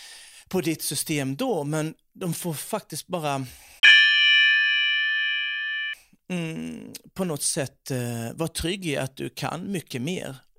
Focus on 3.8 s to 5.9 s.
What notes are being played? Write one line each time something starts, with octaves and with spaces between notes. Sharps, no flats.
G#6 A6 D7 D#7 F#7 G7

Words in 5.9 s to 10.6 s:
mm, på något sätt eh, vara trygg i att du kan mycket mer